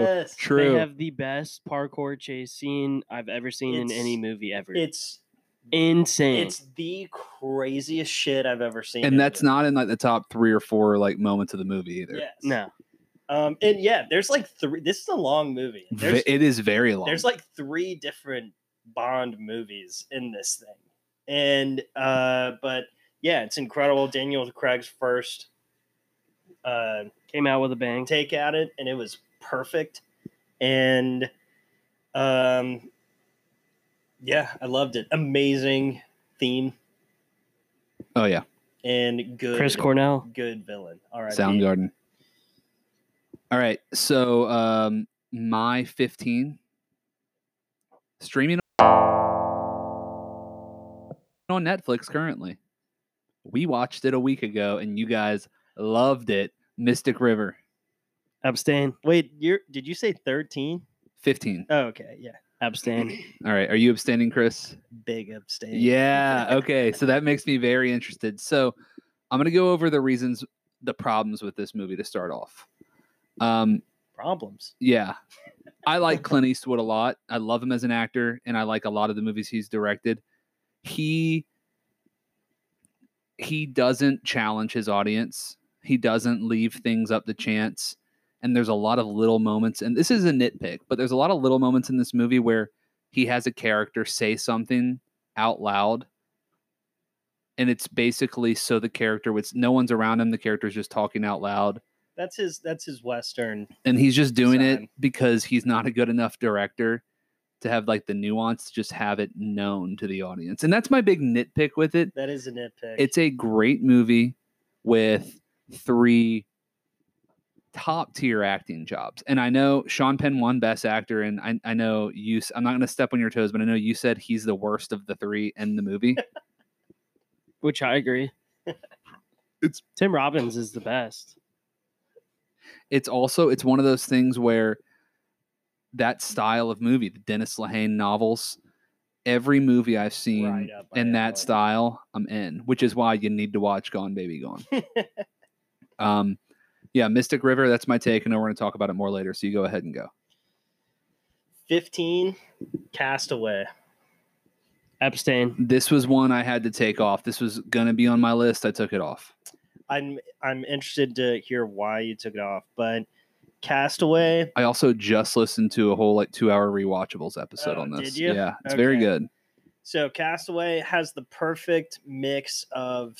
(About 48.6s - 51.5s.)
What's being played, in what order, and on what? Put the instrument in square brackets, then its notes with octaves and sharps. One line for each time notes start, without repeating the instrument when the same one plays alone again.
[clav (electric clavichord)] F2 A2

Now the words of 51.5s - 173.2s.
on Netflix currently. We watched it a week ago, and you guys loved it. Mystic River, Abstain. Wait, you're did you say thirteen? 15. Oh, okay, yeah, Abstain. All right, are you abstaining, Chris? big abstain. Yeah. Okay. So that makes me very interested. So I'm going to go over the reasons, the problems with this movie to start off. Um, Problems. yeah, I like Clint Eastwood a lot. I love him as an actor, and I like a lot of the movies he's directed. He he doesn't challenge his audience. He doesn't leave things up to chance. And there's a lot of little moments, and this is a nitpick, but there's a lot of little moments in this movie where he has a character say something out loud. And it's basically so the character would no one's around him, the character's just talking out loud That's his. That's his western. and he's just doing Sad. it because he's not a good enough director to have like the nuance to just have it known to the audience and that's my big nitpick with it That is a nitpick. it's a great movie with three top tier acting jobs and i know sean penn won best actor and i, I know you I'm not going to step on your toes but i know you said he's the worst of the three in the movie which I agree. It's- Tim Robbins is the best. it's also it's one of those things where that style of movie the dennis lehane novels every movie i've seen Right up in that alley. style i'm in which is why you need to watch gone baby gone um yeah mystic river that's my take and we're going to talk about it more later so you go ahead and go Fifteen. Castaway. Abstain. this was one i had to take off this was going to be on my list i took it off I'm I'm interested to hear why you took it off, but Castaway. i also just listened to a whole like two hour rewatchables episode Oh, on this did you? yeah it's very good So Castaway has the perfect mix of